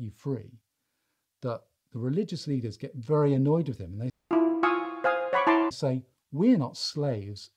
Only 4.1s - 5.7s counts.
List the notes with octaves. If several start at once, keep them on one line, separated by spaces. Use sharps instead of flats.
E4 F4
F4 F5 G#5 C#6 D#6 E6
C5 F5 G#5 D#6
C#5 F#5 B5 C#6 D6
E4 A5 A#5 C6 D6